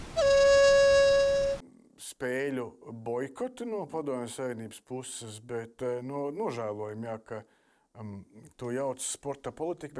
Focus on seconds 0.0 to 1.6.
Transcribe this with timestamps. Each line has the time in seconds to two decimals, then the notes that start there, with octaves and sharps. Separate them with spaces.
0.17 E5
0.22 C#5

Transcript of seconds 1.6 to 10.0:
spēļu boikotu no Padomju Savienības puses, bet eh, no, nožēlojam, jā, ka um, to jauc sporta politika,